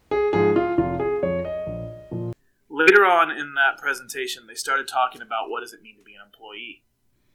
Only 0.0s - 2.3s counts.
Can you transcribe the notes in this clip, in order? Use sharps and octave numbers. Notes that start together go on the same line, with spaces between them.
G#4
G#2 F3 G#4
F4
F1 F4
G#4
F2 F3 C#5
D#5
A#1
A#2 F3